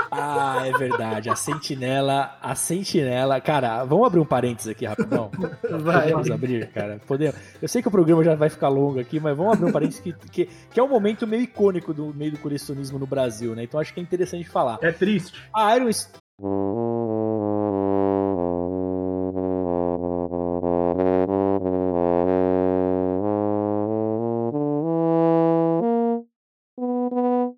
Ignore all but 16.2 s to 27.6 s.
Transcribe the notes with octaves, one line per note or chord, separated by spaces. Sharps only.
G2
A#2
A2
G#2
G2
F2
F#2
F#2
F2
F2
F2
F2
F#2
G2
F#2
F2
F#2
G#2
A2
A#2
D3
E3
A#3
B3
B3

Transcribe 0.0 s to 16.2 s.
Ah, é verdade. A sentinela, a sentinela. Cara, vamos abrir um parênteses aqui rapidão. Vai. Podemos abrir, cara? Podemos. Eu sei que o programa já vai ficar longo aqui, mas vamos abrir um parênteses que, que, que é um momento meio icônico do meio do colecionismo no Brasil, né? Então acho que é interessante falar. É triste. A Iron